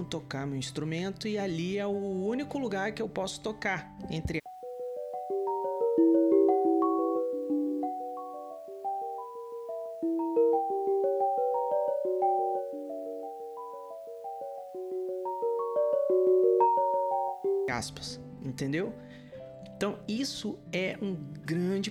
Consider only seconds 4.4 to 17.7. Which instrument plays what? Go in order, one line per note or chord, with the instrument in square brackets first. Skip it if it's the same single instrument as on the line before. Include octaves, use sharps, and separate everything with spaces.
[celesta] F#5
B4
B4
D5
F#5
G4
A#5
C#5
A#4
E4
C#5
G4
F#5
E4
C#6
B4
B4
D4
D4
F#4
F#5
B4
C#6
D5
E5
G4
G5
A#4
B5
A#4
A#4
E5
E5
E4
A#5
A#4
G5
G4
G4
C#5
G5
B4
A#5
D5
C#5
F#4
G5
A#4
C#5
D4
E5
A#4
G5
A#4
B5
C#5
E5
A#4
G5
C#5
F#5
F#4
F#4
C#5
A#5
A#4
C#6
D5
C#5
F#4
F#4
A#4
A#5
C#5
C#5
G5
F#5
G4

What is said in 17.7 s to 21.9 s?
aspas, entendeu? Então, isso é um grande